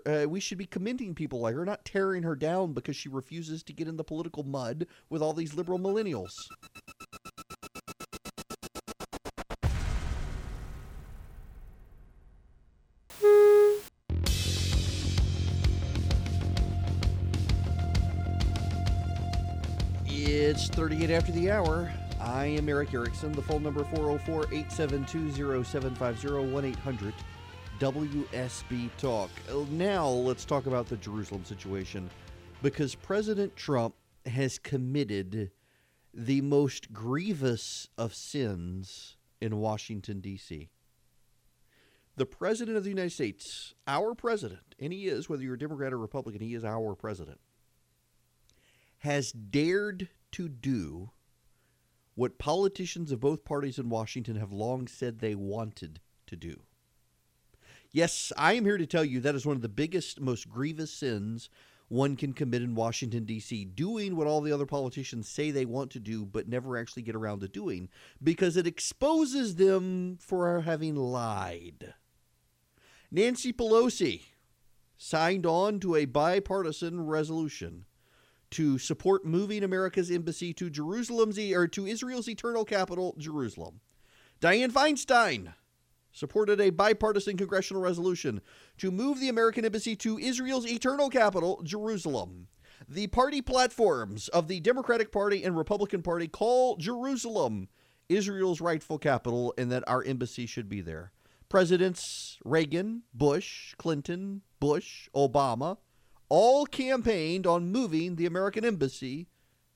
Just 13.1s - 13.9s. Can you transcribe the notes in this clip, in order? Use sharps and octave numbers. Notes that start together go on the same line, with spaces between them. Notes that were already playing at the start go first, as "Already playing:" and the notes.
G#4